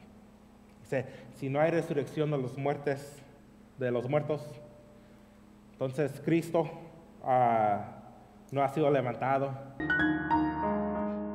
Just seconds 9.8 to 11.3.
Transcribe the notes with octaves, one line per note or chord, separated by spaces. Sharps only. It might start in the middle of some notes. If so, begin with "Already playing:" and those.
Already playing: D#2 D3 F3 A#6
F#6
D#2 G#6
D#2 A#5
G#3
G#3